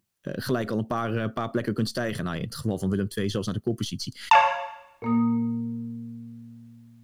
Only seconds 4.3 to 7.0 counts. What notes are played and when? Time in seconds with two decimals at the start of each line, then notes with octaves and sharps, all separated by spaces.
4.31 C#5 F5 A5
5.02 A#2 A#3 D#6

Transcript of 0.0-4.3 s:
gelijk al een paar, paar plekken kunt stijgen. Nou, in het geval van Willem II zelfs naar de koppositie.